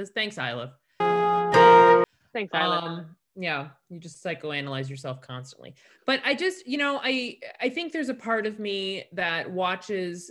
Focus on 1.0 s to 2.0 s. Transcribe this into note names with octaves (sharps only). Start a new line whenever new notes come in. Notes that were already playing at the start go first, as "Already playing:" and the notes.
Already playing: F3 G#4
F3 A#4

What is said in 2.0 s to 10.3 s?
Thanks, Isla. Um, yeah, you just psychoanalyze yourself constantly. But I just, you know, I I think there's a part of me that watches